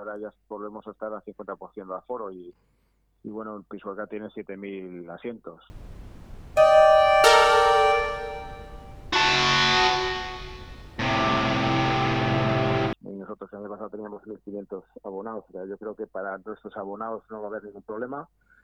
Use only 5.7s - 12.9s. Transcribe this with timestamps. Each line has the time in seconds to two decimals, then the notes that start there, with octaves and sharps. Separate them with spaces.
6.57 D5 D#5 G5
7.24 A4 A#4
9.13 F#4 A5
10.99 A2 C3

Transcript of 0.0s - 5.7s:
ahora ya volvemos a estar a 50% de aforo y, y bueno, el Pisuerga tiene 7.000 asientos